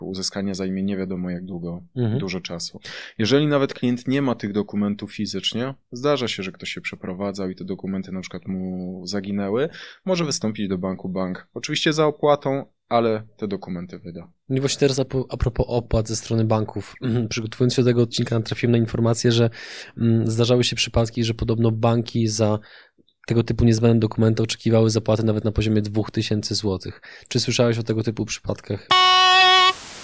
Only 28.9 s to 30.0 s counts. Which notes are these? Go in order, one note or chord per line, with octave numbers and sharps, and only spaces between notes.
F#4